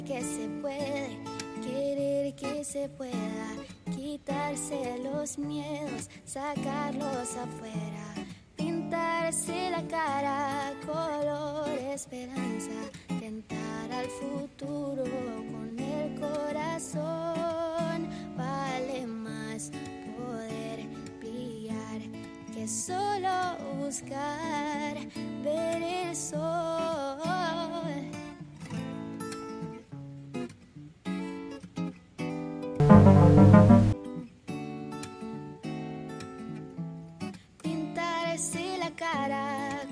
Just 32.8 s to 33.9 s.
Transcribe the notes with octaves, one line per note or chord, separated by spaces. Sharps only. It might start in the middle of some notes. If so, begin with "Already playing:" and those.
Already playing: D3
F3 G#3
G2
G3
D3
F3
G#2 G3
F3 G#3
G#2
G3 A#3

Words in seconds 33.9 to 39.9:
Cara